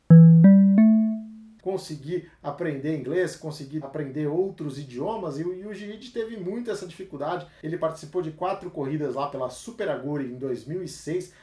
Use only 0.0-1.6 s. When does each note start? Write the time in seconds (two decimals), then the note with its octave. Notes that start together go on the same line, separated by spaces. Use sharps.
0.10 E3
0.44 G3
0.78 A3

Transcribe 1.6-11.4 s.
conseguir aprender inglês, conseguir aprender outros idiomas, e o Yuji teve muito essa dificuldade. Ele participou de quatro corridas lá pela Super Aguri em 2006.